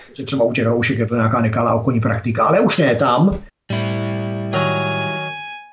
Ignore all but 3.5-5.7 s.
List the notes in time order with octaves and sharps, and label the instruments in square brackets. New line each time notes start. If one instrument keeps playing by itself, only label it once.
[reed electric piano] A2 [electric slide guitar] G3 E4
[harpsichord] D#3 F#3 A#4 [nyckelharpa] G#5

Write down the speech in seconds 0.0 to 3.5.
že třeba u těch roušek je to nějaká nekalá okolní praktika, ale už ne tam,